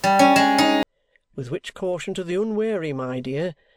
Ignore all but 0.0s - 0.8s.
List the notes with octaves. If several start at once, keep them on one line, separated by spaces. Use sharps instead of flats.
G3
C#4
G#3
D#4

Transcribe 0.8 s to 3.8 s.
With which caution to the unwary, my dear,